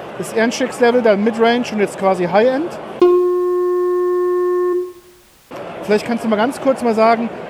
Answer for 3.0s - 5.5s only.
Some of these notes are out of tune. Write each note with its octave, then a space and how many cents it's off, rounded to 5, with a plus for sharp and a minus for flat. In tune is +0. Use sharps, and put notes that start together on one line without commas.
F4 +45